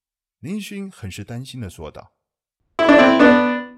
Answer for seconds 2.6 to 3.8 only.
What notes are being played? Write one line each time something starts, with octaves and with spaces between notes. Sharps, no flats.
E4
D4
C4 E4
B3 D4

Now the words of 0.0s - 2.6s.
林勋很是担心的说道。